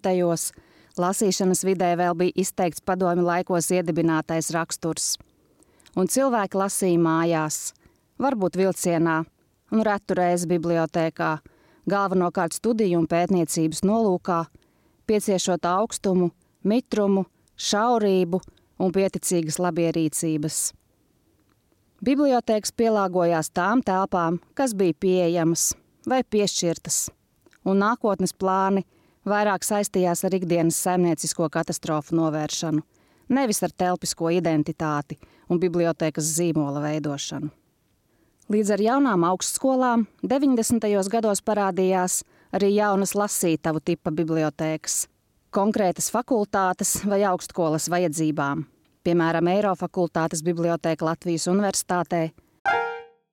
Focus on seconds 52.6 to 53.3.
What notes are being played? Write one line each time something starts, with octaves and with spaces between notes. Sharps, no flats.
A#4 F5 G5 G#5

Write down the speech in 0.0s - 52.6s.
gados lasīšanas vidē vēl bija izteikts padomi laikos iedibinātais raksturs, un cilvēki lasīja mājās, varbūt vilcienā un retu reizi bibliotēkā, galvenokārt studiju un pētniecības nolūkā, pieciešot augstumu, mitrumu, šaurību un pieticīgas labierīcības. Bibliotēkas pielāgojās tām telpām, kas bija pieejamas vai piešķirtas, un nākotnes plāni vairāk saistījās ar ikdienas saimniecisko katastrofu novēršanu, nevis ar telpisko identitāti un bibliotēkas zīmola veidošanu. Līdz ar jaunām augstskolām 90. gados parādījās arī jaunas lasītavu tipa bibliotēkas– konkrētas fakultātes vai augstskolas vajadzībām, piemēram, Eirofakultātes bibliotēka Latvijas Universitātē